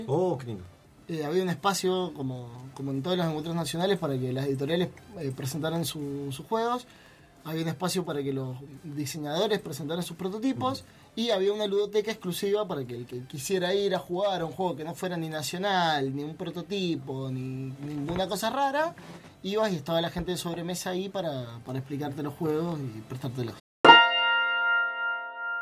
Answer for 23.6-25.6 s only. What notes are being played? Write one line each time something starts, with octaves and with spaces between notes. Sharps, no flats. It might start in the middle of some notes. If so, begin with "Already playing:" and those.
F5 A#5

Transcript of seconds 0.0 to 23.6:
Oh, qué lindo. Eh, había un espacio, como, como en todos los encuentros nacionales, para que las editoriales eh, presentaran su- sus juegos. Había un espacio para que los diseñadores presentaran sus prototipos. Y había una ludoteca exclusiva para que el que quisiera ir a jugar a un juego que no fuera ni nacional, ni un prototipo, ni ninguna cosa rara, ibas y estaba la gente de sobremesa ahí para, para explicarte los juegos y prestártelos.